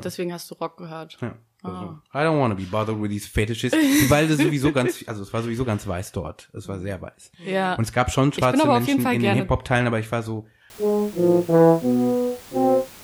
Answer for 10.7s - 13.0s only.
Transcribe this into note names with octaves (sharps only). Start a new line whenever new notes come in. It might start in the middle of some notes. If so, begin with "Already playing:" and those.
G#3
A2 E3 F3
E3
B2 B3
B2 C4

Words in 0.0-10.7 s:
deswegen hast du Rock gehört. Ja. Also, I don't want to be bothered with these fetishes, weil das sowieso ganz, also es war sowieso ganz weiß dort. Es war sehr weiß. Ja. Und es gab schon schwarze Menschen in den Hip-Hop-Teilen, aber ich war so,